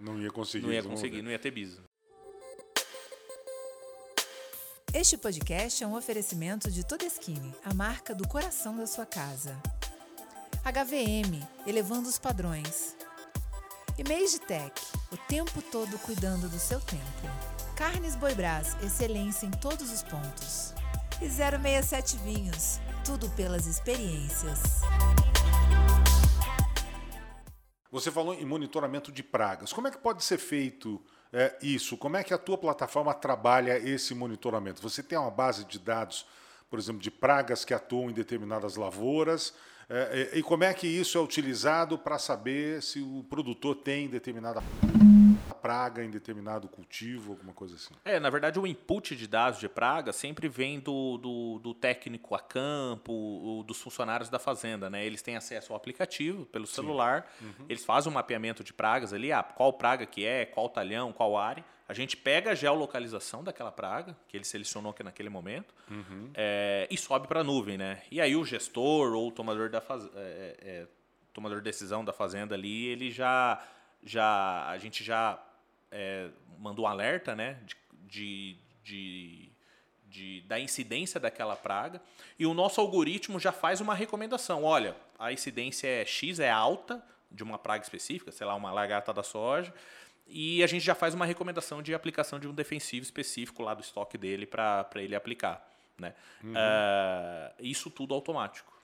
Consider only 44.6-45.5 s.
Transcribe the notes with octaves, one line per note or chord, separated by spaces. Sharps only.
D4
E4
A#3
G#3